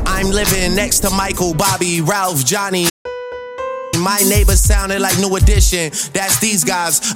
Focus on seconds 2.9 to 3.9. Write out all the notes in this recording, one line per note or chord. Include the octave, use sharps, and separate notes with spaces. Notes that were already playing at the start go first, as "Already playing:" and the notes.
B4
B4
C5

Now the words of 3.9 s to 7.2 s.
My neighbors sounded like New Edition. That's these guys.